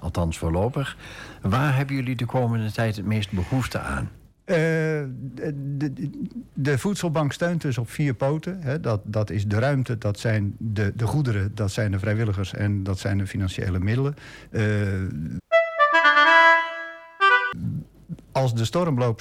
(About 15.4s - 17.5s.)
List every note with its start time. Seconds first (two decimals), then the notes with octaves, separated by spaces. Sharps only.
15.52 E5
15.79 D5
15.93 E4
16.04 D4
16.16 D4
16.25 E4
17.21 G4
17.30 B4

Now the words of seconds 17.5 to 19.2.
als de stormloop